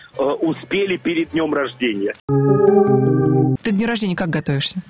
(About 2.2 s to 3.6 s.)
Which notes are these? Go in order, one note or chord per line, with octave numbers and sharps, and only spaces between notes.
C#3 G#4
G3
G#3 G4
C3
D#3
C3